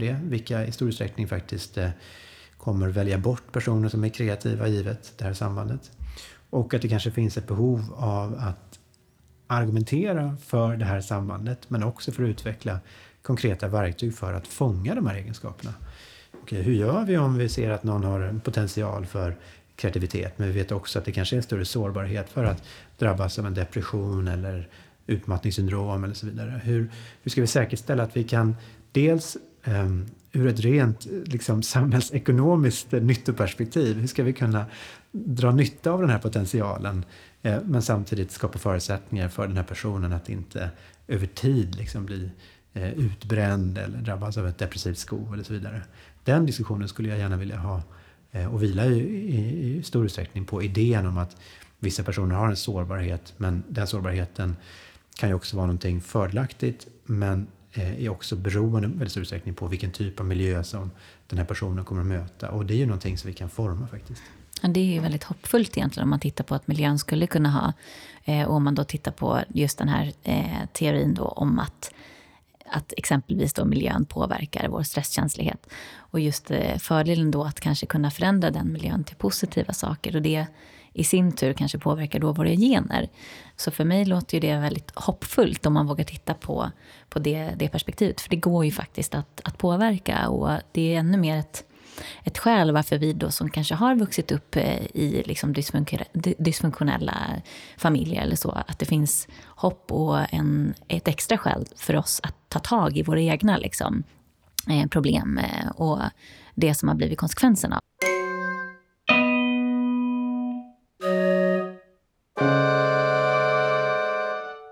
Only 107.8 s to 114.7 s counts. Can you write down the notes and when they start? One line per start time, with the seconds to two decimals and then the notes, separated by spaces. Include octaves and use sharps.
108.02 F#3 C5 C7 C#7
109.09 B3 D#5
111.02 F#3 C#5 D#5
112.37 C#3 G#3 G#4 A4 C5 D5 F#5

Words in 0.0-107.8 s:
det, vilka i stor utsträckning faktiskt eh, kommer välja bort personer som är kreativa givet det här sambandet. Och att det kanske finns ett behov av att argumentera för det här sambandet men också för att utveckla konkreta verktyg för att fånga de här egenskaperna. Okej, hur gör vi om vi ser att någon har en potential för kreativitet men vi vet också att det kanske är en större sårbarhet för att drabbas av en depression eller utmattningssyndrom eller så vidare. Hur, hur ska vi säkerställa att vi kan dels um, ur ett rent liksom, samhällsekonomiskt nyttoperspektiv, hur ska vi kunna dra nytta av den här potentialen eh, men samtidigt skapa förutsättningar för den här personen att inte över tid liksom bli eh, utbränd eller drabbas av ett depressivt skov eller så vidare. Den diskussionen skulle jag gärna vilja ha eh, och vila i, i stor utsträckning på idén om att vissa personer har en sårbarhet men den sårbarheten kan ju också vara någonting fördelaktigt men eh, är också beroende i väldigt stor utsträckning på vilken typ av miljö som den här personen kommer att möta. Och det är ju någonting som vi kan forma faktiskt. Ja, det är ju väldigt hoppfullt egentligen om man tittar på att miljön skulle kunna ha, eh, och om man då tittar på just den här eh, teorin då om att att exempelvis då miljön påverkar vår stresskänslighet. Och just eh, fördelen då att kanske kunna förändra den miljön till positiva saker. Och det i sin tur kanske påverkar då våra gener. Så för mig låter det väldigt hoppfullt om man vågar titta på, på det, det perspektivet. För det går ju faktiskt att, att påverka och det är ännu mer ett, ett skäl varför vi då som kanske har vuxit upp eh, i liksom dysfunktionella familjer eller så, att det finns hopp och en, ett extra skäl för oss att ta tag i våra egna liksom, eh, problem eh, och det som har blivit konsekvenserna